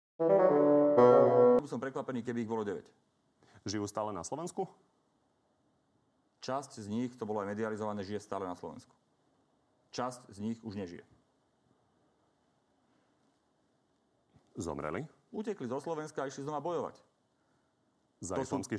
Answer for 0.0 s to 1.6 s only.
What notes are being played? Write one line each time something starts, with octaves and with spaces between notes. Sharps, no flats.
E3
G3
F#3
D3
B2
C#3
B2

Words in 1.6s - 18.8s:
by som prekvapený, keby ich bolo 9. Žijú stále na Slovensku? Časť z nich, to bolo aj medializované, žije stále na Slovensku. Časť z nich už nežije. Zomreli? Utekli zo Slovenska a išli znova bojovať. Za islamský